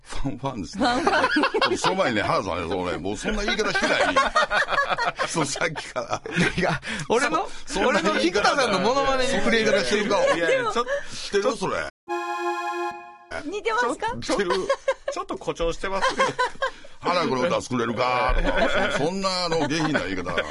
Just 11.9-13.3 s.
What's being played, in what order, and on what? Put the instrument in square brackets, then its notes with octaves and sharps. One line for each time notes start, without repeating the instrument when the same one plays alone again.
[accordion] F4 G#5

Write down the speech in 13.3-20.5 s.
似てますか？知ってるちょっと誇張してますね。花黒歌作れるかとか、そそんな、あの、下品な言い方。